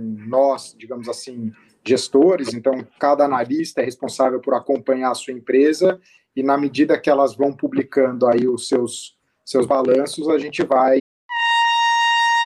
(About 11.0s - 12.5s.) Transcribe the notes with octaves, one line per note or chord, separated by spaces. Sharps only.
A#5